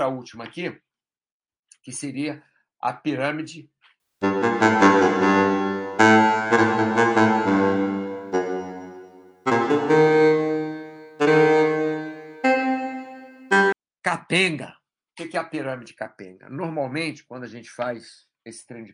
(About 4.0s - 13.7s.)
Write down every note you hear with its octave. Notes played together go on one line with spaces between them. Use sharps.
G2
A#2
A2
G2
F#2
G2
A2
A#2
A2
A2
A#2
A2
G2
F#2
C3
A#2
D3
D#3
D3
D#3
C4
G3